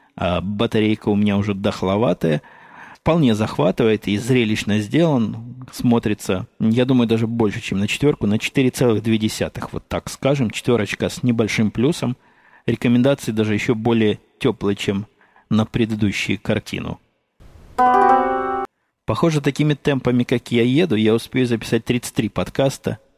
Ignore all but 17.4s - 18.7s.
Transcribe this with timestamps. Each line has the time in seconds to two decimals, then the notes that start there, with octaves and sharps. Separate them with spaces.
17.78 B3
17.86 D5
17.94 G4
18.01 F#4
18.09 C4